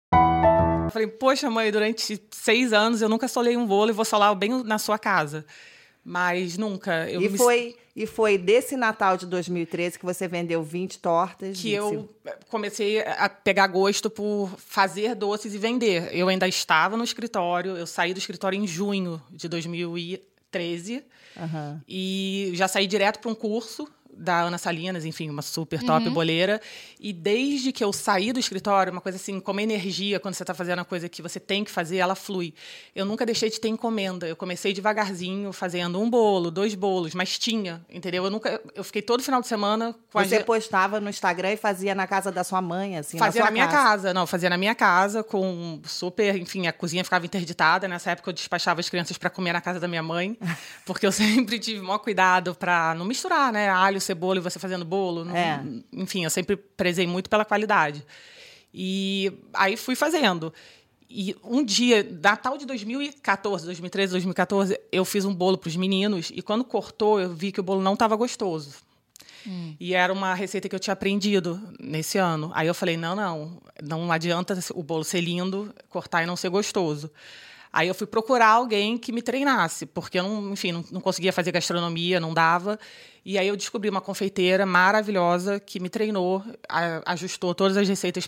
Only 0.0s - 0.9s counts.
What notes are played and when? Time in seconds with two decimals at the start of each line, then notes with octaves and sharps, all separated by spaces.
0.12 E2 F#5 B5
0.43 E5 A5
0.59 E2